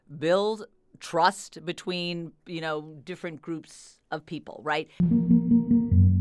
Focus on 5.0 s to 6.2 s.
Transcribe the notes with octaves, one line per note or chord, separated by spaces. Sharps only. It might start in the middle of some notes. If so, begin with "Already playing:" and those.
Already playing: F3
A#3
A#3
A#3
A#3
F#2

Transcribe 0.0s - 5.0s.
build trust between you know different groups of people, right?